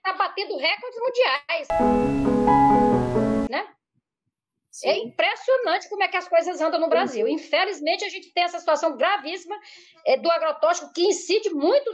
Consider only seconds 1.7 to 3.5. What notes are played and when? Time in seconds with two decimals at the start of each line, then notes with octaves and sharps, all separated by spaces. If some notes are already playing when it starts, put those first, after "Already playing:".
Already playing: E5 G#5
1.79 G#3 B3
2.02 C#3
2.25 G#3 B3
2.47 C#3 G#5 B5
2.70 G#3 B3
2.92 B2
3.15 A3 C#4